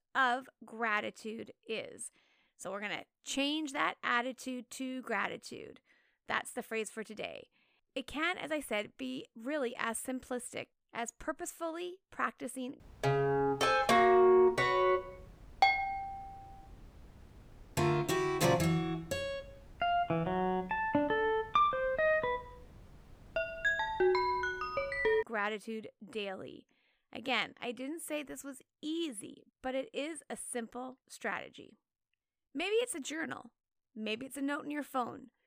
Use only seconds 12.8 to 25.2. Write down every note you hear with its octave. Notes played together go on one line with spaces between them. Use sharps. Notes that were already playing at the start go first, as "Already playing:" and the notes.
C#3
A4 C5 G#5
A#3 F#4
F#4 B4 C#5
G5
D3 A3 F4 A#4
E4 F#4 G4
A#2 C#3 F3 F#3 B4 D5
E3 F#4
C#5
F5
E3
F#3
A5
D4
A4
D6
C5
D#5
B4
E5
G#6
A5
F#4
B5
F#6
D#6
C#5
B6
A4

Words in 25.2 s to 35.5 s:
gratitude daily. Again, I didn't say this was easy, but it is a simple strategy. Maybe it's a journal. Maybe it's a note in your phone.